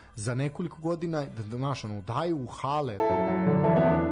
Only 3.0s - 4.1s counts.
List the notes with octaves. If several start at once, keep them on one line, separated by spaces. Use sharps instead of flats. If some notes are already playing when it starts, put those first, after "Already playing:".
Already playing: E4 A4
F#2
F#3
D3
E3 E4 A4
B3 E4
E2
D4